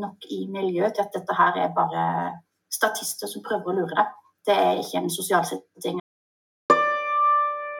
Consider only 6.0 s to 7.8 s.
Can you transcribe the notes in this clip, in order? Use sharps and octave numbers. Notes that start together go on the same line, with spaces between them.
D5